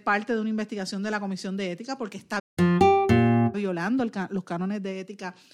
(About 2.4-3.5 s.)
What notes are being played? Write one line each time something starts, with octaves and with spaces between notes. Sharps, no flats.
F3
G4
A#2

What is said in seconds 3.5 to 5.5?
violando los cánones de ética